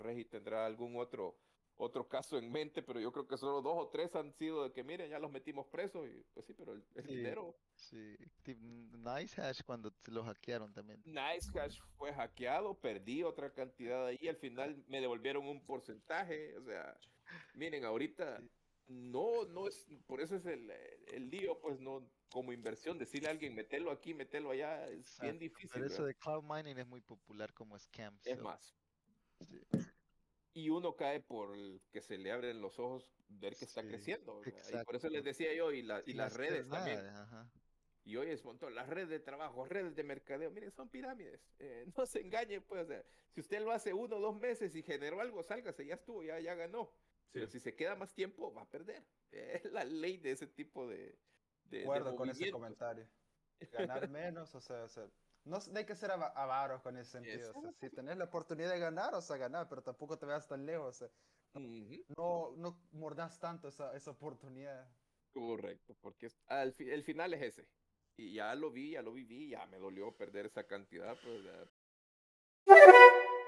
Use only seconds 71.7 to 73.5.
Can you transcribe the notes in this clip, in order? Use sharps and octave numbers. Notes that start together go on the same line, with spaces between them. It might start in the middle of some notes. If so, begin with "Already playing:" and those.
G4
E5
D5
F#4
B4